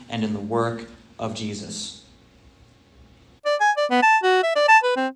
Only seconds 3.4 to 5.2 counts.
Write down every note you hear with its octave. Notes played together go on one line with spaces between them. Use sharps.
D5
G#5
D5
B3
A5
F#4
E5
D5
A5
B4
C4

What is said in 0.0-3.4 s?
and in the work of Jesus.